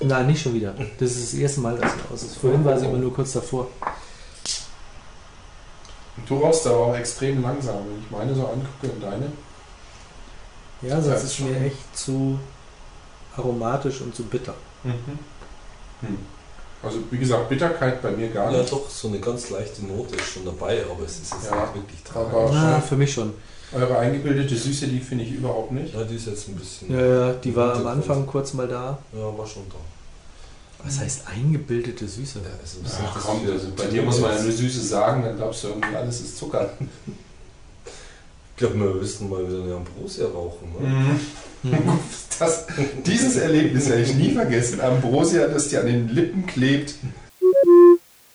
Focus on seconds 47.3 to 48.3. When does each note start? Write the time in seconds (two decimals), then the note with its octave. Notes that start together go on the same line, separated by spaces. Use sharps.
47.42 F#4
47.54 C#5
47.65 F4